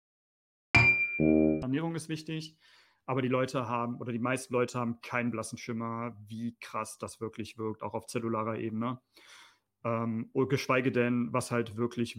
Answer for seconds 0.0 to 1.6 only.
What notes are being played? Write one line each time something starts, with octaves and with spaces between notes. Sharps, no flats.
D7
D#2